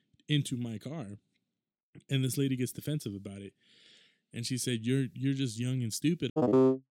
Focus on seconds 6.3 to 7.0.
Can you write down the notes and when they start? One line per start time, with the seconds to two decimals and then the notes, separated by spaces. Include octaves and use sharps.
6.36 D#3
6.42 B2
6.47 G#2
6.52 C3